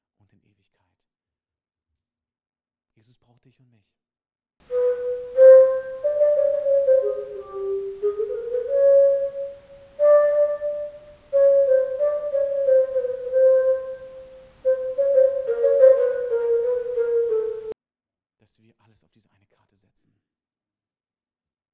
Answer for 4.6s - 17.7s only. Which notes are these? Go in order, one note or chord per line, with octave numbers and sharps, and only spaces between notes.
B4
C5
D5
D5
C#5
C#5
C#5
C5
G#4
G4
G#4
A4
B4
A#4
B4
C#5
D5
C#5
C5
D5
C#5
C5
C5
B4
B4
C5
C5
C#5
C5
A#4
C#5
C5
B4
A#4
B4
A#4
A4